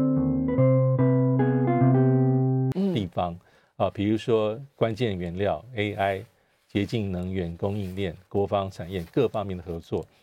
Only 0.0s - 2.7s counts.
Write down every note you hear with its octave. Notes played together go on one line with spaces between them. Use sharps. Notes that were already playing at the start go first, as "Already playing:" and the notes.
Already playing: D3 C4 D5
D#2
B4
C3 C5
C3 B4
B3 G#4
F4
C3
G4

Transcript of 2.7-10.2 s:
地方 啊，比如说关键原料 AI。洁净能源供应链、国防产业各方面的合作，